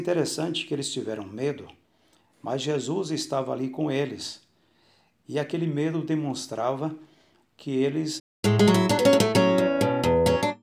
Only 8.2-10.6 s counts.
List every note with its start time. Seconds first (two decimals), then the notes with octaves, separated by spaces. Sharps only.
8.44 A2 G#3
8.59 G#3
8.67 F#3
8.74 E4
8.89 F#3 D4
8.99 B3
9.05 C#4
9.13 A2
9.20 A3
9.35 F#3 C#4
9.58 E2
9.81 B2
10.04 E2
10.26 F#3 C#4
10.43 D4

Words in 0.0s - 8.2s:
interessante que eles tiveram medo, mas Jesus estava ali com eles. E aquele medo demonstrava que eles